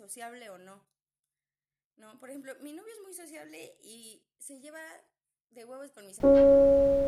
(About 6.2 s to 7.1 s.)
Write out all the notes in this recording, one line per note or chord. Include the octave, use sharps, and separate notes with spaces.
C#4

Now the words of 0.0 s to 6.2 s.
sociable o no. ¿No? Por ejemplo, mi novio es muy sociable y se lleva de huevos con mis